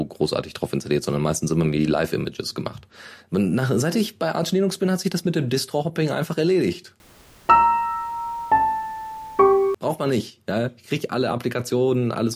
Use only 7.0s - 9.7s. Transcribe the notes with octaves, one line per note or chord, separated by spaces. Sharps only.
A#5 E6
A5
G4 C#6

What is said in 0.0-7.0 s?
großartig drauf installiert, sondern meistens immer mir die Live-Images gemacht. Nach, seit ich bei Arch Linux bin, hat sich das mit dem Distro-Hopping einfach erledigt.